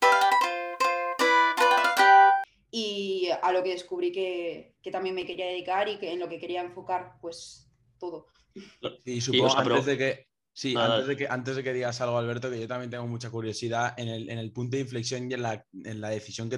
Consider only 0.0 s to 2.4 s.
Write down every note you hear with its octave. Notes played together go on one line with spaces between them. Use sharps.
G4 B4 D5 E5
F5
G5
B5
F4 C5
F4 C5
E4 B4 D5
F4 B4 D5 A5
G5
E5
F5
G4 B4 D5 G5